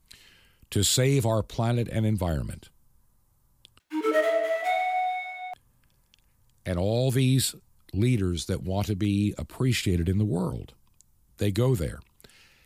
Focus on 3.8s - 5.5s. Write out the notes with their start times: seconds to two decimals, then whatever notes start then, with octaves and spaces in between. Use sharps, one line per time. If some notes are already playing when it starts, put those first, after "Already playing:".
3.92 D#4
4.02 A4
4.13 D#5
4.22 E5
4.43 E5
4.64 F#5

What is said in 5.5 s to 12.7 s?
And all these leaders that want to be appreciated in the world, they go there.